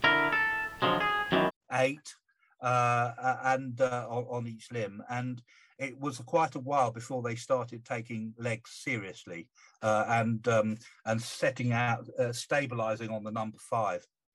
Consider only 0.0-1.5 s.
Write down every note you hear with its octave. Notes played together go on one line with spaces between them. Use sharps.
D3 E4 A#4
A4
D3 F3 F#3 G#3
G#4
F#2 D#3 E3 B3